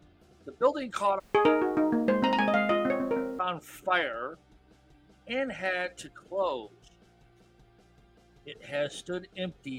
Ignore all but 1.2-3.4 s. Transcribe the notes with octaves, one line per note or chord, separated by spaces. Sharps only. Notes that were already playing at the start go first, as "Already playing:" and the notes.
G#4
D#4 A#4
F#4
D#4
A#3
G#3 C5
C4 A#5
A#5
G#3 G#5
D#5
G#3 F5
F4 D#5
C4 C#5
C4
A#4
C4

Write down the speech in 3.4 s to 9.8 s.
on fire and had to close. It has stood empty